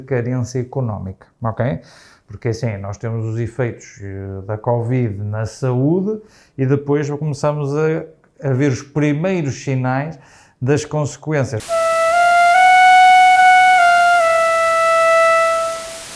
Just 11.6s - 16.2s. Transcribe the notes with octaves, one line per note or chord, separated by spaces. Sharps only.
E5
F5
F#5
F#5
F5
E5